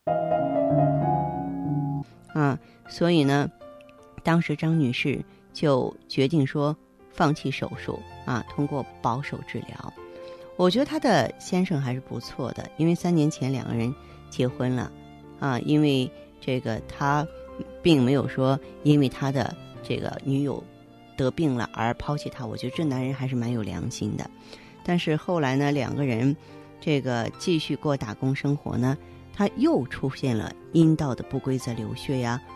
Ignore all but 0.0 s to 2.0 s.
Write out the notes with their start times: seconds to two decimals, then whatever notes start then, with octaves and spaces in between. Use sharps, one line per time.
0.07 E3 D#5 F5
0.31 D#5 F5
0.39 C#3
0.54 D5 E5
0.70 D2
0.78 D#5 F5
1.01 F3 F#5 G#5
1.33 C#3
1.65 D2